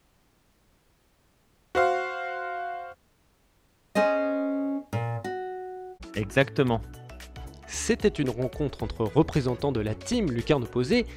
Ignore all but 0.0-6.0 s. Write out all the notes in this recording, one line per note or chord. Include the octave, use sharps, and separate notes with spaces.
F#4 C5 F5
C#4 G#4 C5 D#5
A#2
F#4